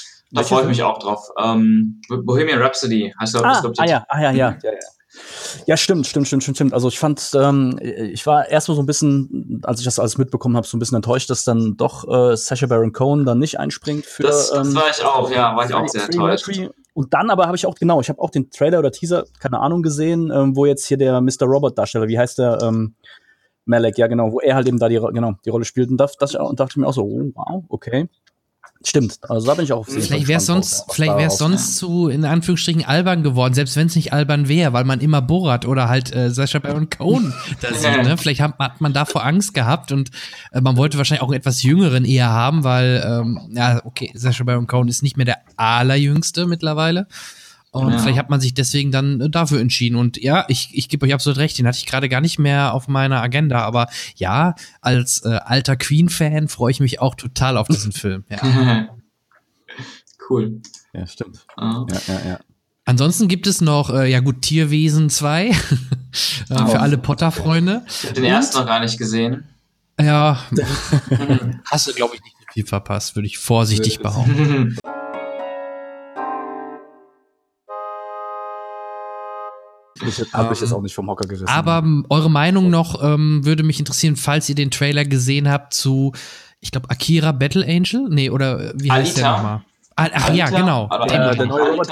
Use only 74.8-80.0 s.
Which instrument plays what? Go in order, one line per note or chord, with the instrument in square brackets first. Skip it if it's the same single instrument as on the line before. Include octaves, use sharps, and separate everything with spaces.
[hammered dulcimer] D3 C#4 A4 D#5
C#5 D#5 A#5 C#6
E5 F#5 A#5 B5
D3 C4 D#4 G4
[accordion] G#4 C5 D#5